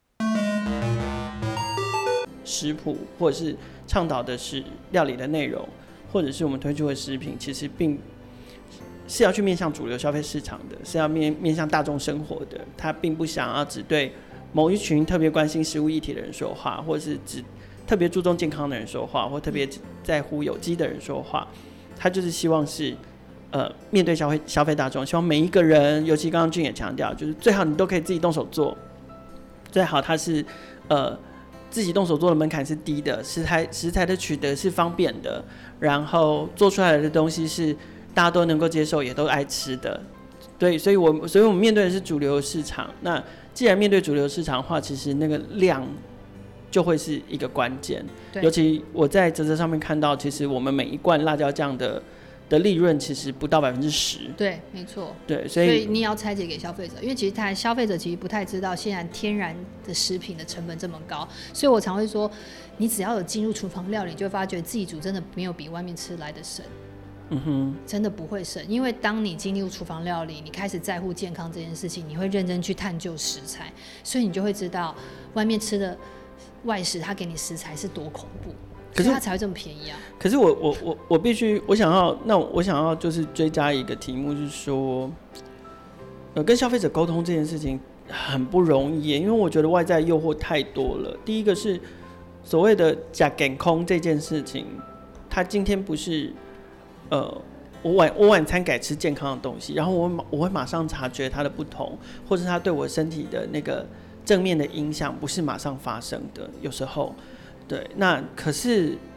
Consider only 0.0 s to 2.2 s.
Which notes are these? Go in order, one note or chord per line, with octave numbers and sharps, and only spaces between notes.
A3
G#3
C2
A#2
C#2
A2
A#5
G4
A5
B4